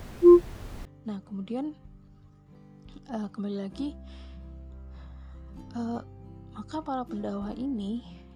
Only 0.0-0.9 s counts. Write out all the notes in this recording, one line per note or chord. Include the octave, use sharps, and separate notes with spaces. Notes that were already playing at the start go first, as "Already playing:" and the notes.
F4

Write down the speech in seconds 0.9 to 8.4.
Nah kemudian uh, kembali lagi uh, maka para pendakwah ini